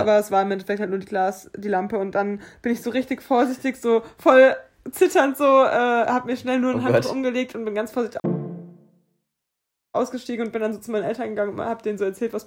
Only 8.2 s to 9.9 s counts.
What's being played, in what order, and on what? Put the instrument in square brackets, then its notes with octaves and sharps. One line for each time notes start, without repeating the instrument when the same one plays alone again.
[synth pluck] D3 F3 A3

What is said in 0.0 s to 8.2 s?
aber es war im Endeffekt halt nur die Glas die Lampe und dann bin ich so richtig vorsichtig so voll zitternd so äh, habe mir schnell nur ein oh Handtuch umgelegt und bin ganz vorsichtig